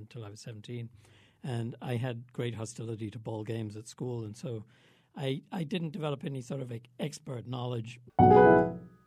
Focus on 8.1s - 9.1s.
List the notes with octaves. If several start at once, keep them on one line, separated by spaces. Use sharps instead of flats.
B1 B2 F#3 F#5
G#4
B4
E4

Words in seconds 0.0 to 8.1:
until I was 17, and I had great hostility to ball games at school, and so I, I didn't develop any sort of expert knowledge.